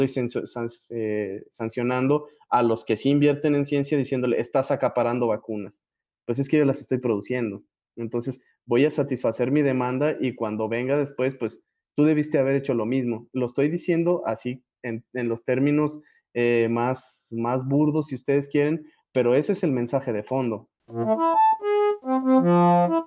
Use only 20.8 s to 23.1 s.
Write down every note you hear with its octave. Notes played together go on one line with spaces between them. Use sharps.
A#2
A3
E4
A5
G#4
C4
C4
F3
E4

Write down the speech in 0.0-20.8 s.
y eh, sancionando a los que sí invierten en ciencia, diciéndole, estás acaparando vacunas. Pues es que yo las estoy produciendo. Entonces, voy a satisfacer mi demanda y cuando venga después, pues tú debiste haber hecho lo mismo. Lo estoy diciendo así en, en los términos eh, más, más si ustedes quieren, pero ese es el mensaje de fondo.